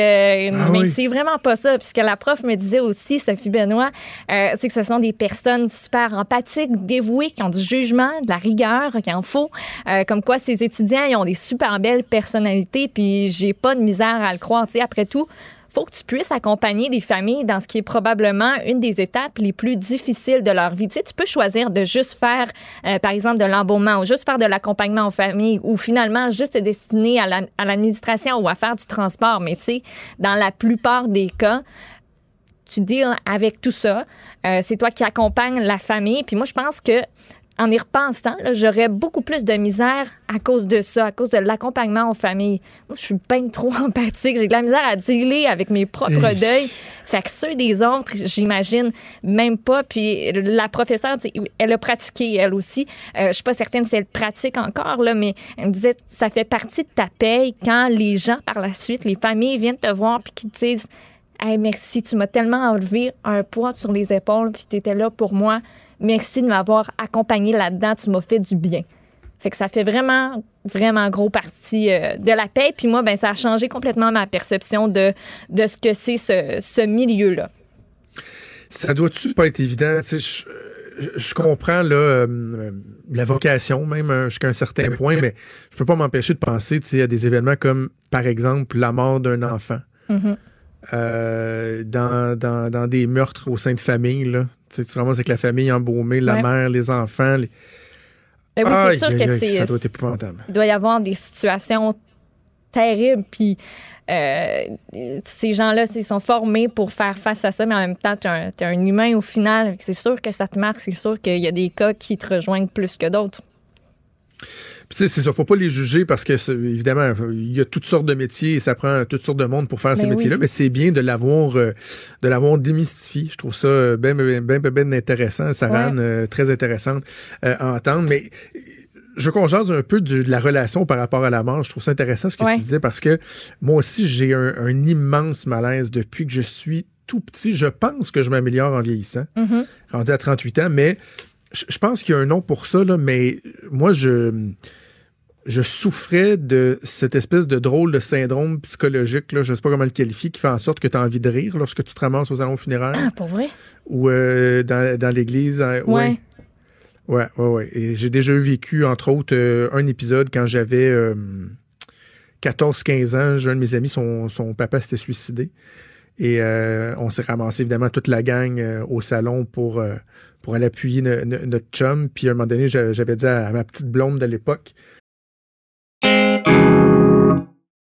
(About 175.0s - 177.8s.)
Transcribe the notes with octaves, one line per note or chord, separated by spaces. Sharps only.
G#3 C4
F2 C#3 E3 G#3 F#4 G#4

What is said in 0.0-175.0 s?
Euh, ah mais c'est vraiment pas ça. Puis ce que la prof me disait aussi, Sophie Benoît, euh, c'est que ce sont des personnes super empathiques, dévouées, qui ont du jugement, de la rigueur, qui en faut. Euh, comme quoi, ces étudiants, ils ont des super belles personnalités, puis j'ai pas de misère à le croire. Tu sais, après tout, faut que tu puisses accompagner des familles dans ce qui est probablement une des étapes les plus difficiles de leur vie. Tu sais, tu peux choisir de juste faire, euh, par exemple, de l'embaumement ou juste faire de l'accompagnement aux familles ou finalement juste te destiner à l'administration ou à faire du transport. Mais tu sais, dans la plupart des cas, tu deals avec tout ça. Euh, c'est toi qui accompagnes la famille. Puis moi, je pense que en y repensant, j'aurais beaucoup plus de misère à cause de ça, à cause de l'accompagnement aux familles. Moi, je suis bien trop empathique. J'ai de la misère à dealer avec mes propres deuils. Fait que ceux des autres, j'imagine même pas. Puis la professeure, elle a pratiqué, elle aussi. Euh, je suis pas certaine si elle pratique encore, là, mais elle me disait ça fait partie de ta paye quand les gens, par la suite, les familles viennent te voir puis qui te disent Hey, merci, tu m'as tellement enlevé un poids sur les épaules, puis tu étais là pour moi. Merci de m'avoir accompagné là-dedans. Tu m'as fait du bien. Fait que ça fait vraiment, vraiment gros partie euh, de la paix. Puis moi, ben, ça a changé complètement ma perception de, de ce que c'est ce, milieu-là. Ça doit-tu pas être évident? Je, je, comprends là, euh, la vocation, même euh, jusqu'à un certain point, mais je peux pas m'empêcher de penser à des événements comme, par exemple, la mort d'un enfant. Mm-hmm. dans, dans, dans, des meurtres au sein de famille. Là. Tu te ramasses avec la famille embaumée, la mère, les enfants. Les... Ben oui, c'est sûr que c'est. Ça doit être épouvantable. Il doit y avoir des situations terribles, puis euh, ces gens-là, ils sont formés pour faire face à ça, mais en même temps, tu es, un humain au final. C'est sûr que ça te marque, c'est sûr qu'il y a des cas qui te rejoignent plus que d'autres. C'est ça, faut pas les juger parce que évidemment, il y a toutes sortes de métiers et ça prend toutes sortes de monde pour faire ces ben métiers-là, mais c'est bien de l'avoir euh, de l'avoir démystifié. Je trouve ça bien bien bien, bien intéressant, Sarah, euh, très intéressante euh, à entendre, mais je qu'on un peu de, la relation par rapport à la mort. Je trouve ça intéressant ce que tu disais parce que moi aussi, j'ai un, immense malaise depuis que je suis tout petit. Je pense que je m'améliore en vieillissant, mm-hmm. rendu à 38 ans, mais je, pense qu'il y a un nom pour ça, là, mais moi, je, je souffrais de cette espèce de drôle de syndrome psychologique, là, je sais pas comment le qualifier, qui fait en sorte que tu as envie de rire lorsque tu te ramasses aux salons funéraires. Ah, pour vrai? Ou euh, dans, dans l'église. Hein, ouais. Ouais, ouais, ouais. Et j'ai déjà vécu, entre autres, euh, un épisode quand j'avais 14-15 euh, ans. J'ai un de mes amis, son, son papa s'était suicidé. Et on s'est ramassé évidemment toute la gang au salon pour pour aller appuyer notre chum. Puis à un moment donné, j'avais dit à, ma petite blonde de l'époque,